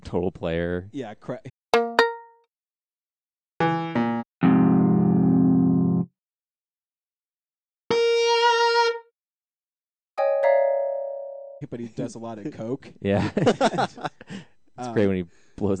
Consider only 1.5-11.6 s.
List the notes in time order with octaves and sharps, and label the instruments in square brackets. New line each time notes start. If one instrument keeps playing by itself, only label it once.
[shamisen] A#3
A#4
[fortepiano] E3
A#2
[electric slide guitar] F2 G#2 C3
[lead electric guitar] A#4
[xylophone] C#5 D#5 G5 G#5 D#6
C#5 D5 E5 F5 A#5